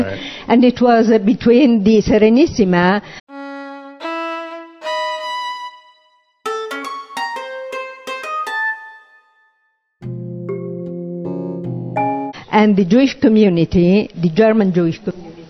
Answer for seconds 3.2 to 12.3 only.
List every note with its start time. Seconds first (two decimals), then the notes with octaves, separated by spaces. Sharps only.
3.30 C#4
4.00 E4
4.82 D#5 B5
5.21 B5
6.46 A4
6.71 C#4
6.84 C#6
7.17 A#5
7.36 C5
7.72 C5
8.07 C5
8.23 D#5
8.47 A5
10.02 B2 F3 G#3
10.49 G4
10.86 C4
11.25 F#2 C#3
11.64 G#1 B2
11.96 C#3 D#5 G#5